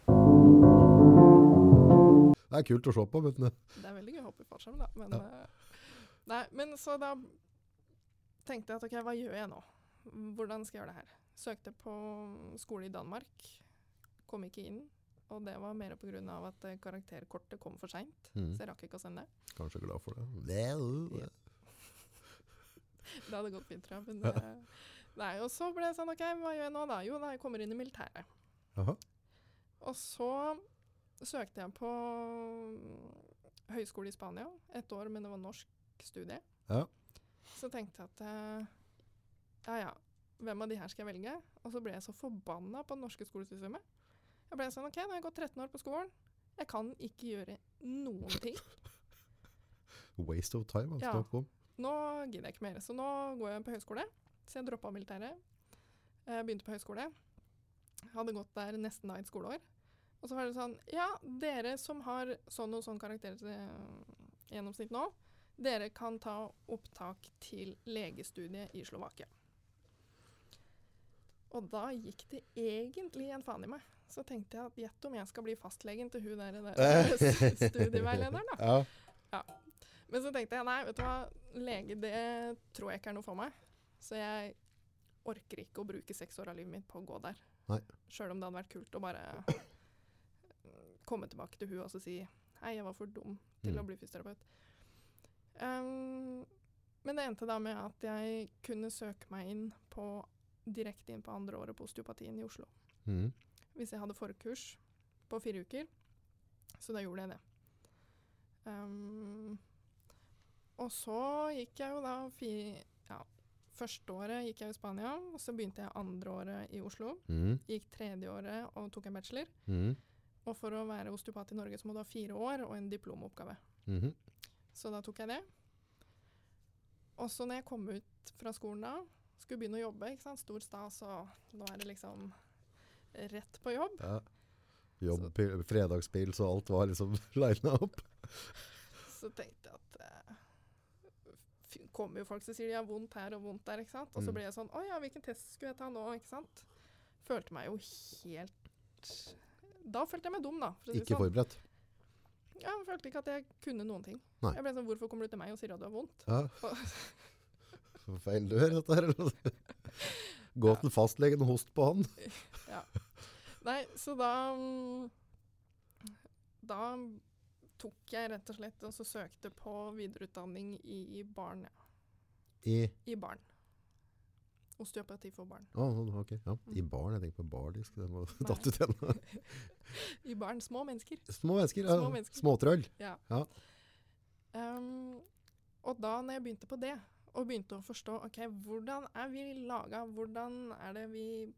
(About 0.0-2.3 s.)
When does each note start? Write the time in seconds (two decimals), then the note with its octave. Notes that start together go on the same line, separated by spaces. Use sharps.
0.08 G#1
0.26 D3
0.44 G2
0.62 G#1
0.80 G#1
0.98 D3
1.16 F3
1.35 D3
1.52 F#2
1.72 F#1
1.90 F3
2.08 D3